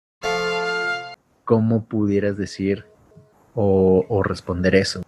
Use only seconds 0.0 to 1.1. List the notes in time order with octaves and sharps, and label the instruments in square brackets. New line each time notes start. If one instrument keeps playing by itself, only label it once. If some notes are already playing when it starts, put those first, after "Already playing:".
[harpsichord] F3 A3 [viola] F5
[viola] F5